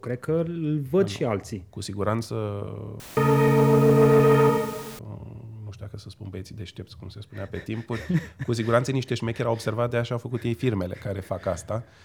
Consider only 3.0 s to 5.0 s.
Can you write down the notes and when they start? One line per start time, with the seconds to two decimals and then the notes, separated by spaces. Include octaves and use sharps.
3.17 C#3 A3 A4 A#4 D#5